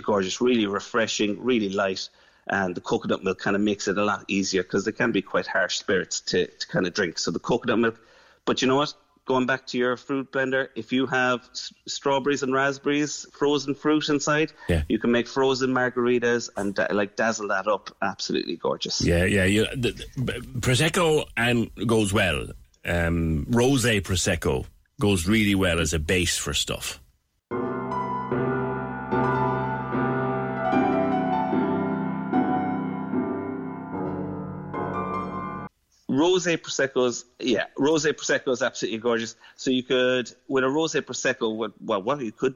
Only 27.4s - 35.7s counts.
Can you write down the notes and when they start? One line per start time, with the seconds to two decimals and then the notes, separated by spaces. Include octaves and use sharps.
27.51 C2 C3 G3 B3 C6
27.91 B5
28.31 C2 C3 G3 B3
29.11 C2 C3 G3 B3 A5
29.24 B5
29.35 A5
29.92 C2 C3 G3 B3
30.57 E5
30.65 F#5
30.72 G2 E3 G3 C4 G5
30.92 E5
31.12 F#5
31.32 A5
31.52 G2 E3 G3 C4
32.33 G2 E3 G3 C4 F#5
33.13 G2 E3 G3 C4
33.92 G1 F#2 D3
34.74 G1 F#2 D3 C6
34.94 D6
35.14 C6